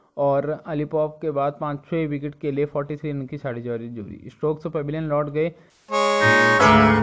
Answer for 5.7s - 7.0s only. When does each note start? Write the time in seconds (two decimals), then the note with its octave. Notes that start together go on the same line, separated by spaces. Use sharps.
5.91 G#3 C#5
6.21 A#2 D#4
6.59 D2 G#2 C#3 A3 A#3 B4 E5